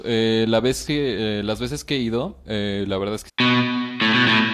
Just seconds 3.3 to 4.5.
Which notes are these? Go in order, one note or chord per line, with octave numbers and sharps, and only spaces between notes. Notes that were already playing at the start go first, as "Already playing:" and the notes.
B2
A2
B2
A2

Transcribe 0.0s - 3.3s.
Eh, la vez que, eh, las veces que he ido, eh, la verdad es que